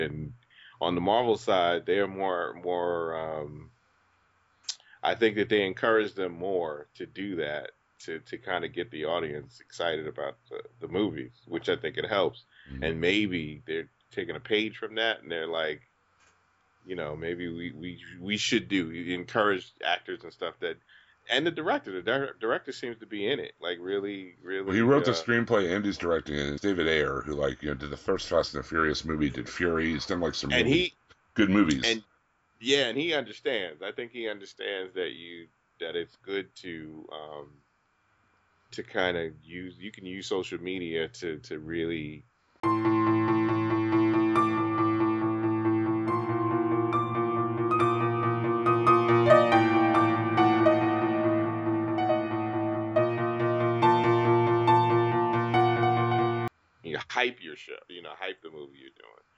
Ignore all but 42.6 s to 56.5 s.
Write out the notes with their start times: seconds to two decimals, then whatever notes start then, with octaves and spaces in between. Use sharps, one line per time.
42.63 A2 C6
42.85 A2
43.07 A2
43.28 A2
43.48 A2
43.70 A2
43.92 A2
44.13 A2
44.36 A2 D6
44.57 A2
44.78 A2
45.00 A2
45.21 A2
45.43 A2
45.65 A2
45.86 A2
46.07 A#2 C6
46.29 A#2
46.51 A#2
46.71 A#2
46.93 A#2 D6
47.15 A#2
47.36 A#2
47.57 A#2
47.71 D#6
47.79 A#2 D6
48.00 A#2
48.23 A#2
48.44 A#2
48.66 A#2 D#6
48.87 A#2 D#6
49.08 A#2
49.26 D5
49.29 A#2 D#5
49.52 A2 G5
49.73 A2
49.94 A2 D6
50.16 A2
50.37 A2 F#5
50.60 A2
50.66 D#5
50.81 A2
51.02 A2
51.24 A2
51.45 A2
51.66 A2
51.88 A2
51.98 F#5
52.09 A2 D#5
52.31 A2
52.53 A2
52.74 A2
52.96 A#2 D#5
53.17 A#2
53.39 A#2
53.60 A#2
53.82 A#2 A5
54.04 A#2
54.25 A#2
54.47 A#2
54.67 A#2 A5
54.90 A#2
55.11 A#2
55.33 A#2
55.53 A#2 F#5
55.76 A#2
55.83 F#5
55.97 A#2
56.11 F#5
56.18 A#2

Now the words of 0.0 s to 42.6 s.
And on the Marvel side, they are more, more. um I think that they encourage them more to do that to to kind of get the audience excited about the, the movies, which I think it helps. Mhm. And maybe they're taking a page from that, and they're like, you know, maybe we we we should do encourage actors and stuff that. And the director, the dir- director seems to be in it, like really, really. Well, he wrote the uh, screenplay and he's directing it. It's David Ayer, who like you know did the first Fast and the Furious movie, did Fury. He's done like some and really he good movies. and yeah, and he understands. I think he understands that you that it's good to um to kind of use you can use social media to to really